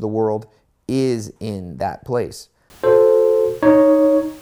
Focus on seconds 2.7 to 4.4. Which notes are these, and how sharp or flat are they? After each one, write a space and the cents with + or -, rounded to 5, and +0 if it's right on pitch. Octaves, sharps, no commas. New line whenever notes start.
F#4 -35 A4 +0 C5 +0
D#4 +0 C#5 +0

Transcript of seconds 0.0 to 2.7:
the world is in that place.